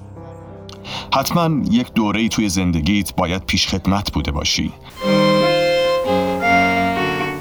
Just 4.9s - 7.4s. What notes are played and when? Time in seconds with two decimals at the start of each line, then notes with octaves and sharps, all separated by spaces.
5.00 D#3 G3 C5 C6
5.43 F4
6.06 F#2 G#4 C5
6.42 F#2 A#3 F5
6.96 D3 F#4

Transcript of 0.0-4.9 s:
حتما یک دوره توی زندگیت باید پیش خدمت بوده باشی